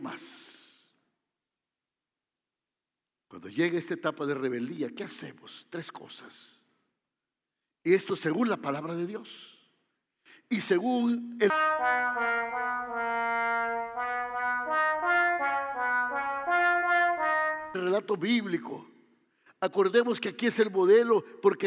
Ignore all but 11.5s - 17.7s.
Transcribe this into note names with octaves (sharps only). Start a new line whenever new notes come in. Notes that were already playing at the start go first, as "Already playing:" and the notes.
Already playing: D#4
B3
A#3
B3
A#3
B3
B3
D#4
F4
C#4
B3
C#4
F4
F4
D#4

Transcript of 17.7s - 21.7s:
relato bíblico. Acordemos que aquí es el modelo porque